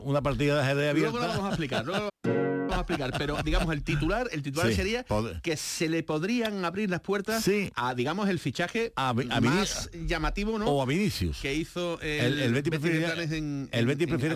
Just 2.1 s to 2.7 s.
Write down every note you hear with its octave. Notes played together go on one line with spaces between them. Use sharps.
C#3 F#3 A#3 C#4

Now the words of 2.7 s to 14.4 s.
vamos a explicar, pero digamos el titular, el titular Sí, sería pod- que se le podrían abrir las puertas Sí. a digamos el fichaje A a más llamativo, ¿no? o a Vinicius que hizo el, el, el Betis prefiere, en- el Betis prefiere